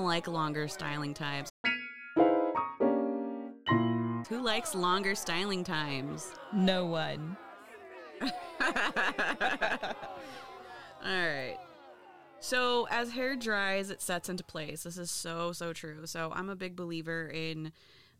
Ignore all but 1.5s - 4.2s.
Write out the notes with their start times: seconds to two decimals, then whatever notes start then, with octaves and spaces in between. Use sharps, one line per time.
1.64 F6 G#6 B6 C#7 D#7 F7
2.16 D#4 E4 G#4 B4 C5 F5
2.55 A#5 C#6 D#6
2.80 A#3 C#4 D4 G4 A#4
3.66 A#2 E4 C6 A#6 F#7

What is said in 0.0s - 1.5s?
like longer styling times.